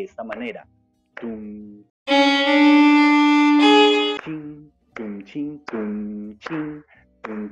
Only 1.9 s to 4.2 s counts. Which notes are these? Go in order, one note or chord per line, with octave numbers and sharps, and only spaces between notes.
C#4
D4
G#4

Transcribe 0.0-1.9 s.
esta manera. Tum,